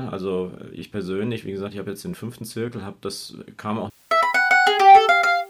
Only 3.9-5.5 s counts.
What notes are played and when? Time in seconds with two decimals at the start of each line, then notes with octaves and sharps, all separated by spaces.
4.11 E5
4.23 B5
4.34 F#5
4.51 F#5
4.67 G#4
4.79 G4
4.95 A4
5.09 F5
5.23 F5